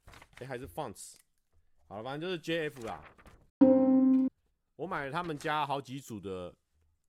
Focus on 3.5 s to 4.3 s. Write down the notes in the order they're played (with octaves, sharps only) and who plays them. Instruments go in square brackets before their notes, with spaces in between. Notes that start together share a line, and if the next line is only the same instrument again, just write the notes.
[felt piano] C4